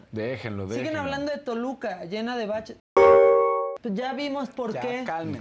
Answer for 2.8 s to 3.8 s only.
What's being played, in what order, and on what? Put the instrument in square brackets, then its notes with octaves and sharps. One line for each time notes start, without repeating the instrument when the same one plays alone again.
[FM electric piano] G4 A#4 C#5 C#6